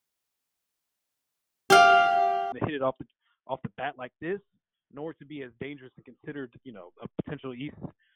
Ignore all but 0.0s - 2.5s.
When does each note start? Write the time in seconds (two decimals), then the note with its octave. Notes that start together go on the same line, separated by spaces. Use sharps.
1.70 G4 F5